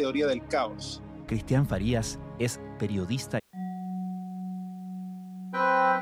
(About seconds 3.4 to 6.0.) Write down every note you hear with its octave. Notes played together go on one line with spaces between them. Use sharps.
F#3
C4 B4 G5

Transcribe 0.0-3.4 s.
teoría del caos. Cristian Farías es periodista